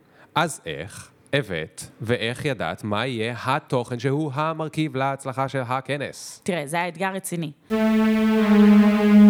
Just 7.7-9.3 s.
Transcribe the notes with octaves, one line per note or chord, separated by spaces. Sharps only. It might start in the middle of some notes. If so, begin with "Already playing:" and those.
Already playing: A3
G#3
G#3